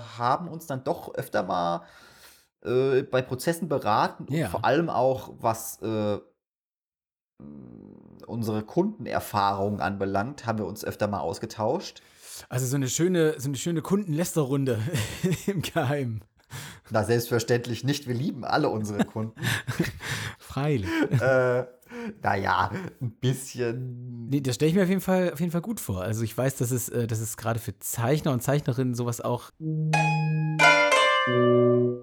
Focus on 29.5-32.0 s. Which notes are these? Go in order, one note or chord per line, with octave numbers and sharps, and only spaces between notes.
D#3
G#5
D4 B4 F5
C5 D5
B2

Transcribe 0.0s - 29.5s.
haben uns dann doch öfter mal äh, bei Prozessen beraten ja. und vor allem auch was äh, unsere Kundenerfahrung anbelangt, haben wir uns öfter mal ausgetauscht. Also so eine schöne, so eine schöne Kundenlästerrunde im Geheimen. Na, selbstverständlich nicht. Wir lieben alle unsere Kunden. Freilich. äh, naja, ein bisschen. Nee, das stelle ich mir auf jeden Fall auf jeden Fall gut vor. Also ich weiß, dass es, äh, dass es gerade für Zeichner und Zeichnerinnen sowas auch